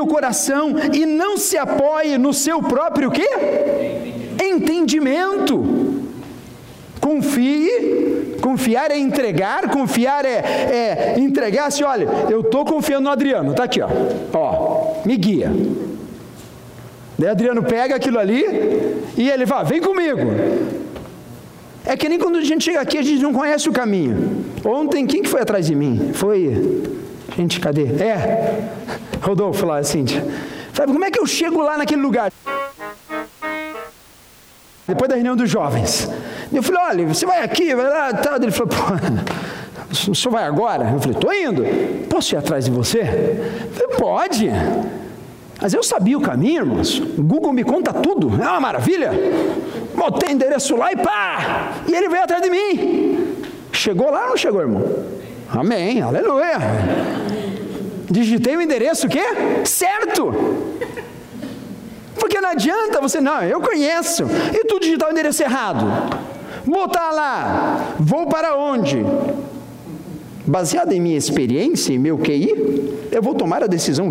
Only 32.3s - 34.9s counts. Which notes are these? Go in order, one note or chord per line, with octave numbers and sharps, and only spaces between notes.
C3 D#3 A3 C#4
D#3 G#3
D#3 A3 D#4
C#3 G#3 D#4
D#3 A3